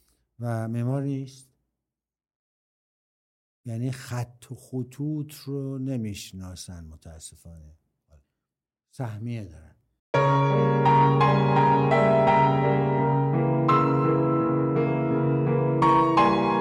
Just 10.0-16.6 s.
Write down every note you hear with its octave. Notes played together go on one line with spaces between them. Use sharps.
C#3 A#4 C#5
G3 A#3
C#3 G5 A#5
G3 A#3 G#5 C6
C#3 G5 A#5
G3 A#3 E5 G5
C#3 G5 A#5
G3 A#3
C#3
E3 A#3
C#3 C6 E6
E3 A#3
C#3
E3 A#3
C#3
E3 A#3
E3 A#5 C#6
G3 A#3 G#5 C6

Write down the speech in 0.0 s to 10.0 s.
و معمار نیست. یعنی خط و خطوط رو نمی‌شناسن متاسفانه. سهمیه دارن.